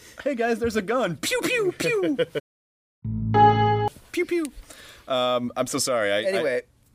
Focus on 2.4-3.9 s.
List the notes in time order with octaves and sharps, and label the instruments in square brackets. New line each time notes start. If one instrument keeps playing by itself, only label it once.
[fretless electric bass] A1
[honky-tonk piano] G#4